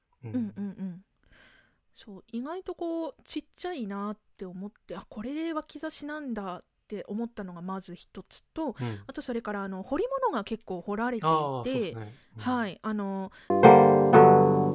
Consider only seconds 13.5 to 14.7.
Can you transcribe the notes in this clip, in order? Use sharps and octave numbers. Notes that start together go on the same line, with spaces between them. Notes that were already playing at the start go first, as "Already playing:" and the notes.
Already playing: G2 F4
D3 G3 A#3 C5
G2 D3 F#3 B3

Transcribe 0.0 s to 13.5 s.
ううんうんうん。そう意外とこうちっちゃいなって思ってあこれで脇差しなんだって思ったのがまず一つとうん。あとそれからあの彫り物が結構彫られていて、すね。うん。はい。あの